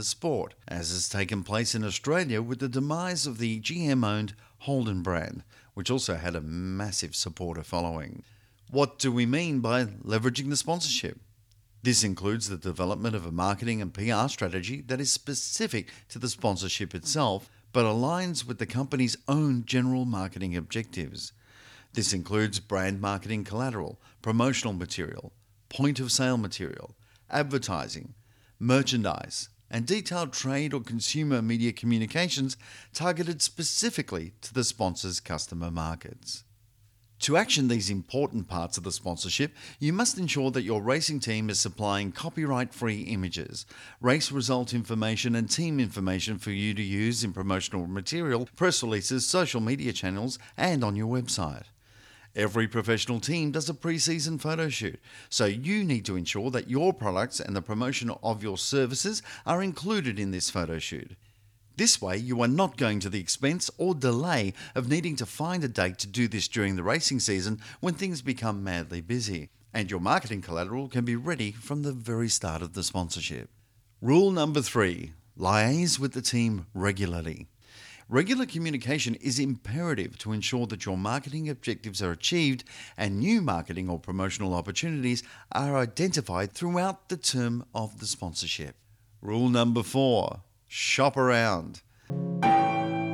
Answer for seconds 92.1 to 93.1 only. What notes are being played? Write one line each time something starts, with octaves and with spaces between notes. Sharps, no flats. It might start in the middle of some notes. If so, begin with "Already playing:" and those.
Already playing: C#3 F3
A2 E3 A3 C#4 E4 G5